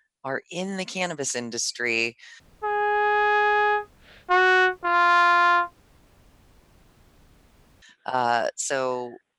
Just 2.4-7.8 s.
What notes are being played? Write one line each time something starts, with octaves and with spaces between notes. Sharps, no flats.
G#4
F#4
F4